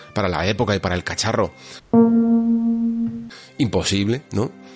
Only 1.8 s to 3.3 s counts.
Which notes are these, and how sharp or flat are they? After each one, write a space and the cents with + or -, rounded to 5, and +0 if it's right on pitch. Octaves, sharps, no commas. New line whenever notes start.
A#3 -20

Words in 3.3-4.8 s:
imposible, ¿no?